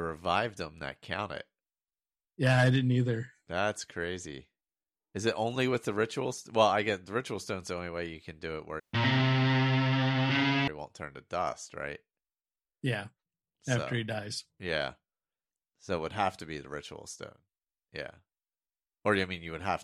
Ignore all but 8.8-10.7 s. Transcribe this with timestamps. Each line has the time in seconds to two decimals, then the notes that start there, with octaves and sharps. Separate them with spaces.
8.94 A#2
9.04 C3
10.29 C#3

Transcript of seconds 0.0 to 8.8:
revived them that counted. Yeah, I didn't either. That's crazy. Is it only with the ritual? St- well, I get the ritual stone's the only way you can do it where